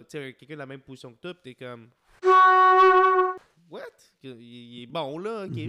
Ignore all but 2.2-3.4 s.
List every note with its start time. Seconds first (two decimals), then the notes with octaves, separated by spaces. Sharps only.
2.24 F#4